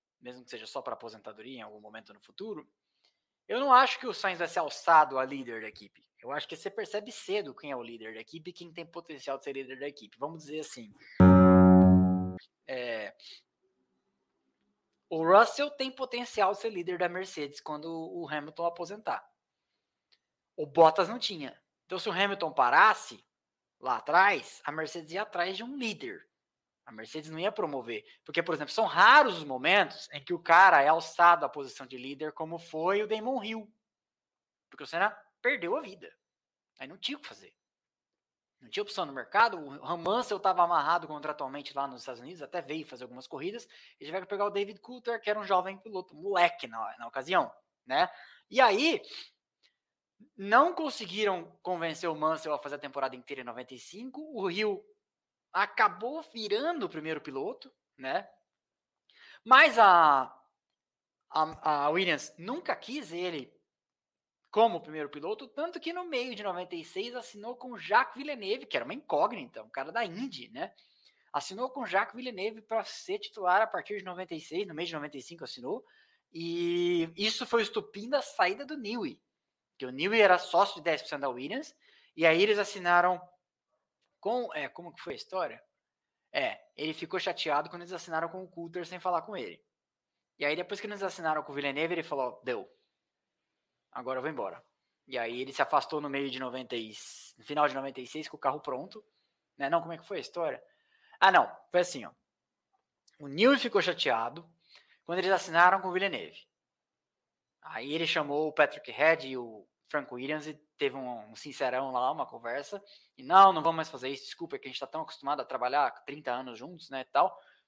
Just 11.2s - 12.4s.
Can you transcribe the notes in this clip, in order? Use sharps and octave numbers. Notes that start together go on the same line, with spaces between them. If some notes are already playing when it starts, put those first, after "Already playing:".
Already playing: F#2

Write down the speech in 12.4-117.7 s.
É... O Russell tem potencial de ser líder da Mercedes quando o Hamilton aposentar. O Bottas não tinha. Então, se o Hamilton parasse lá atrás, a Mercedes ia atrás de um líder. A Mercedes não ia promover. Porque, por exemplo, são raros os momentos em que o cara é alçado à posição de líder, como foi o Damon Hill porque o Senna perdeu a vida. Aí não tinha o que fazer. Não tinha opção no mercado. O Mansell estava amarrado contratualmente lá nos Estados Unidos, até veio fazer algumas corridas. Eles tiveram que pegar o David Coulter, que era um jovem piloto, moleque na, na ocasião, né? E aí, não conseguiram convencer o Mansell a fazer a temporada inteira em 95. O Rio acabou virando o primeiro piloto, né? Mas a, a, a Williams nunca quis ele como primeiro piloto, tanto que no meio de 96 assinou com Jacques Villeneuve, que era uma incógnita, um cara da Indy, né? Assinou com Jacques Villeneuve para ser titular a partir de 96, no mês de 95 assinou, e isso foi o estupim da saída do Newey, que o Newey era sócio de 10% da Williams, e aí eles assinaram com, é, como que foi a história? É, ele ficou chateado quando eles assinaram com o Coulter sem falar com ele. E aí depois que eles assinaram com o Villeneuve, ele falou, deu, agora eu vou embora. E aí ele se afastou no meio de 90 e, no final de 96 com o carro pronto, né? Não, como é que foi a história? Ah, não, foi assim, ó. O Newey ficou chateado quando eles assinaram com o Villeneuve. Aí ele chamou o Patrick Head e o Frank Williams e teve um, um, sincerão lá, uma conversa. E não, não vamos mais fazer isso, desculpa, é que a gente está tão acostumado a trabalhar 30 anos juntos, né, tal.